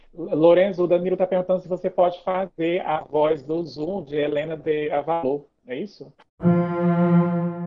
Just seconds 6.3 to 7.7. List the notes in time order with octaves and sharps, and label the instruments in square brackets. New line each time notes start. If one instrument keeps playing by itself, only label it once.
[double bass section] F3